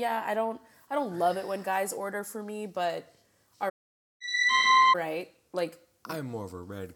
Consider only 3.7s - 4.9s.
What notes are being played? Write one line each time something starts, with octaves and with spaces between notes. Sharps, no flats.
B6
C6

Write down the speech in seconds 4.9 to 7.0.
right like I'm more of a red